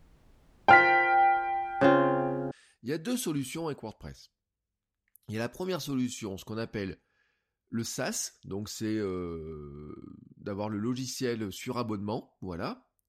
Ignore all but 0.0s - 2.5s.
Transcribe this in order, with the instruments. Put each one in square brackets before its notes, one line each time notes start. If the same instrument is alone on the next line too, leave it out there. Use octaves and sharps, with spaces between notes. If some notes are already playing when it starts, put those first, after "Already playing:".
[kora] F4 A#4 C5 [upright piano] G5 F6 B6
[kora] C#3 C4 F4